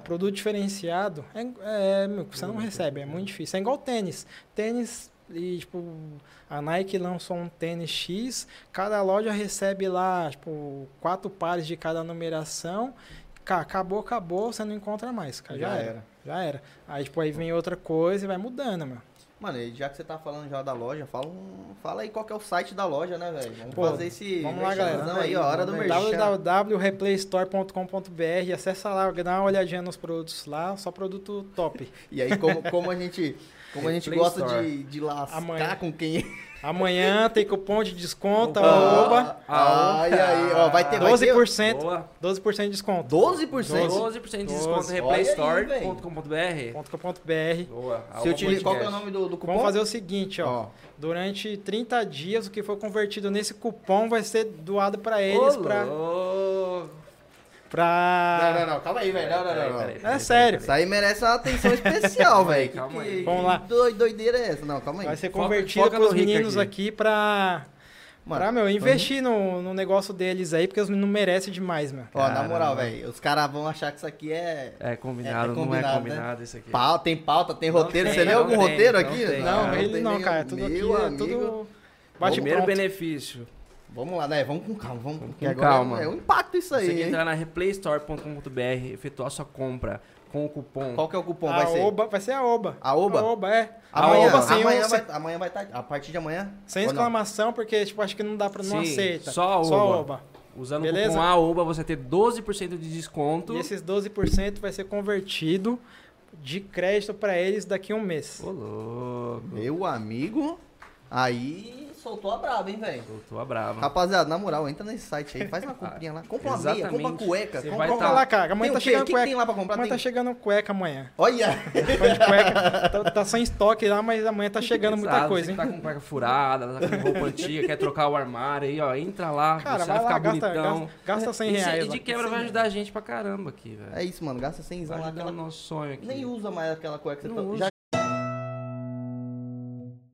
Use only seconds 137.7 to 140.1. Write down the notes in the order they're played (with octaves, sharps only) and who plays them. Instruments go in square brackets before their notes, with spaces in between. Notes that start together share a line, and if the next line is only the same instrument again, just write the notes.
[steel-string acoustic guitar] B2 E5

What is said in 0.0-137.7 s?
produto diferenciado, é, é, você não recebe, é muito difícil. É igual tênis. Tênis, e, tipo, a Nike lançou um tênis X, cada loja recebe lá, tipo, quatro pares de cada numeração. Cara, acabou, acabou, você não encontra mais, cara. Já, era. Já era. Aí, tipo, aí vem outra coisa e vai mudando, meu. Mano, e já que você tá falando já da loja, fala, um- fala aí qual que é o site da loja, né, velho? Vamos Pô, fazer esse vamos lá, galera. aí, ó, hora do merchan. www.replaystore.com.br Acessa lá, dá uma olhadinha nos produtos lá, só produto top. E aí, como, como a gente, como a gente Play gosta Store. de, de lascar Amanhã. com quem... Amanhã tem cupom de desconto, Opa. arroba, Ah, Ai, aí, ó, vai ter, vai ter 12%, Boa. 12% de desconto. 12%? 12% de desconto Doze. replaystore.com.br. .com.br. Boa. Se eu te qual que é o nome do, do cupom? Vamos fazer o seguinte, ó. Ó, Durante 30 dias, o que for convertido nesse cupom vai ser doado pra eles, Ô, pra, louco. Pra... Não, não, não, calma aí, velho. Não, não, não, não. peraí, peraí, É sério. Isso aí merece uma atenção especial, Calma aí, velho. Que- calma que- aí. Vamos lá. que doi- doideira é essa? Não, calma aí. Vai ser convertido foca Rick meninos aqui. aqui pra... Mano, pra, meu, investir no, no negócio deles aí, porque eles não merecem demais, meu. Ó, na moral, velho, os caras vão achar que isso aqui é... É combinado, É, é não combinado, é né? combinado isso aqui. Pauta, tem pauta, tem Não roteiro. tem, Você leu não algum tem, roteiro não aqui? tem. Não, Não, ele tem não, cara. Tudo aqui Meu é amigo. tudo... Bate Primeiro pronto. benefício. Vamos lá, né? Vamos com calma. Vamos, com agora calma. É um impacto isso aí, Você que hein? entrar na replaystore.com.br, efetuar sua compra com o cupom. Qual que é o cupom? a vai ser? Oba, vai ser a Oba. A Oba? A Oba, é. Amanhã, a Oba sem, amanhã, o- vai, amanhã vai estar. A partir de amanhã? sem não? exclamação, porque tipo, acho que não dá pra não Sim, aceita. só a Só a Oba. Oba. Usando Beleza? o cupom AOBA, você ter 12% de desconto. E esses 12% vai ser convertido de crédito pra eles daqui a um mês. Ô, louco. Meu amigo, aí soltou a braba, hein, velho? Voltou a brava. Rapaziada, na moral, entra nesse site aí, faz uma comprinha lá. Compra uma meia, compra uma Exatamente. cueca. Você compra vai uma... Compra tá- lá, cara. Amanhã tá chegando O que que cueca. tem lá pra comprar? Amanhã Tem- tá chegando cueca amanhã. Olha! Cueca. tá, tá sem estoque lá, mas amanhã tá chegando muita Exato, coisa, você hein? que tá com cueca furada, tá com roupa antiga, quer trocar o armário aí, ó, entra lá, Cara, você vai vai lá, ficar gasta, bonitão. gasta, gasta 100 E cê- reais. E de quebra vai ajudar a gente pra caramba aqui, velho. É isso, mano. Gasta 100 Vai lá. Aquela... o nosso sonho aqui. Nem usa mais aquela cueca. Você Não tá-. Já